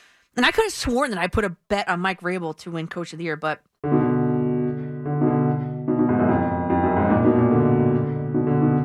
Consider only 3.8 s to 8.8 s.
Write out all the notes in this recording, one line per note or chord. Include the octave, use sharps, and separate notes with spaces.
D3
B2
D3
D3
B2
D3
B2
B2
G#2
F#2
F2
F2
F#2
G#2
A#2
B2
A#2
D3
B2
D3
B2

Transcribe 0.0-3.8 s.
And I could have sworn that I put a bet on Mike Vrabel to win Coach of the Year, but